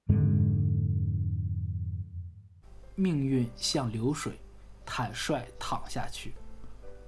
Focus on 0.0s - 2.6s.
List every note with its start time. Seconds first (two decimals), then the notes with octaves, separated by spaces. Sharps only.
0.09 F2 G#2 D3 G#3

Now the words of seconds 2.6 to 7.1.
命运像流水，坦率躺下去。